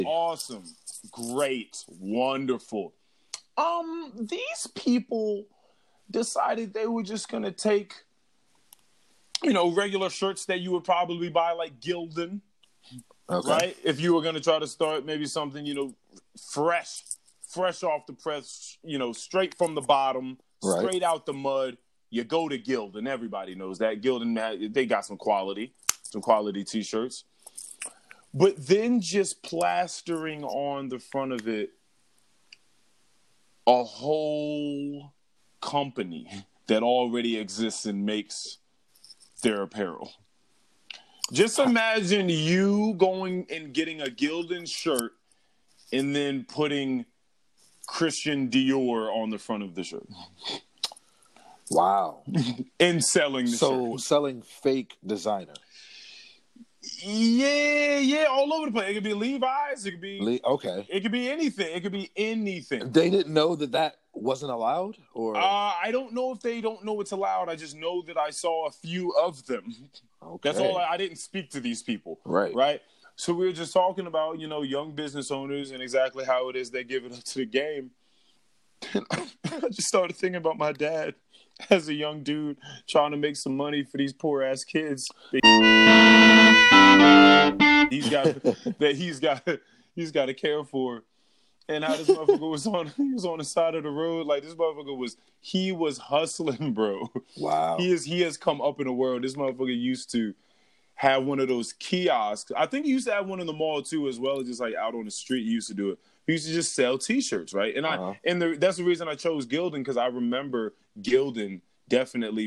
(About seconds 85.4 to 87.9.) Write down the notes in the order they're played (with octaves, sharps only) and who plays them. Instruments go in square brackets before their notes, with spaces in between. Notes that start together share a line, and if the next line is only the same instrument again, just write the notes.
[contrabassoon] A2 [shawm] A#5 [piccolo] F7
[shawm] B4
[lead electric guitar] A3 A#3
[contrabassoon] G2 [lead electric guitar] C4 B5 [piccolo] E6
[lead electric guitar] D4 A4 [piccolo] F5
[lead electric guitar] D4 [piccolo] C7